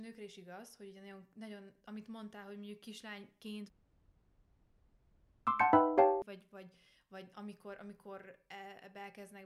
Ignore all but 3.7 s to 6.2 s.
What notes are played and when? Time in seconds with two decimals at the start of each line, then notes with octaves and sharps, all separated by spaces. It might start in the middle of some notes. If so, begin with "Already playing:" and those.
5.47 C6 D6 E6
5.59 F#5 A5 C6 G6 C#7
5.73 D#4 B4 E5 G5 B5 E6
5.97 G4 C#5 F5 G5 A5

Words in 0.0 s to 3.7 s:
nőkre is igaz, hogy ugye nagyon, nagyon amit mondtál, hogy mondjuk kislányként,